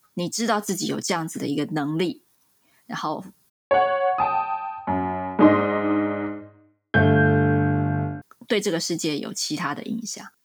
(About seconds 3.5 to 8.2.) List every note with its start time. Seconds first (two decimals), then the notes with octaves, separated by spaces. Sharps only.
3.71 C#5 F#5
4.18 G5 A5 D#6
4.87 F#2
5.39 G#2 D4 D#4 D#5 C6
6.94 G1 A3 G6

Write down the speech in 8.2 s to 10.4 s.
对这个世界有其他的影响。